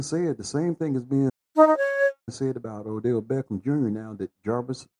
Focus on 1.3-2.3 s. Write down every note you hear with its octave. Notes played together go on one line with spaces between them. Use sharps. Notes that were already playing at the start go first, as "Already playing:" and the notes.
D#4
D#4
C#5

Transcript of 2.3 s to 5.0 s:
said about Odell Beckham Jr. now that Jarvis,